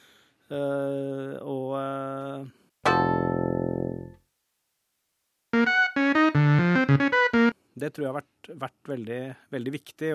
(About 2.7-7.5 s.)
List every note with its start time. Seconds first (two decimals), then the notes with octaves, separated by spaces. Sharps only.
2.85 F1 F3 F#4 A4
5.53 A#3
5.67 F#5
5.96 C#4
6.15 D#4
6.35 D3
6.59 F3
6.75 C4
6.89 C#3
7.00 C#4
7.12 B4
7.33 A#3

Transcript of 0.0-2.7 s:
Uh, og